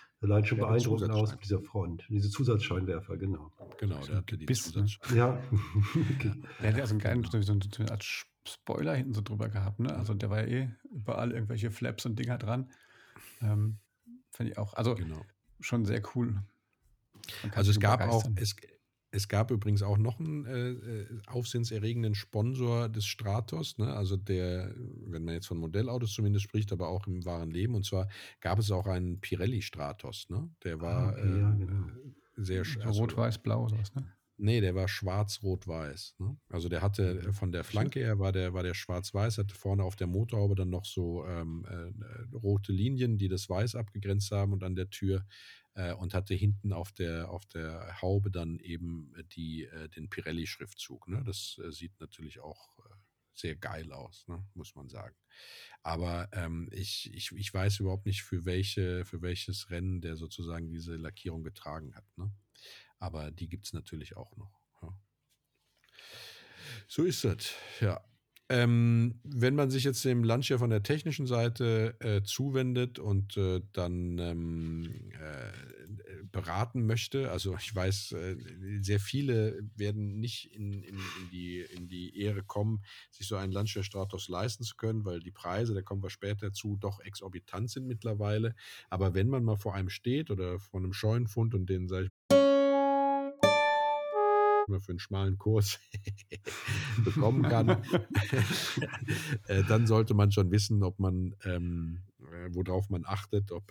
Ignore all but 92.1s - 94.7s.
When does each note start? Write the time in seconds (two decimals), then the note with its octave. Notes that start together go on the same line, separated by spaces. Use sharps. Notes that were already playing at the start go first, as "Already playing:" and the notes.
92.30 C#4
92.73 G#5
93.43 D5 A5
94.15 G#4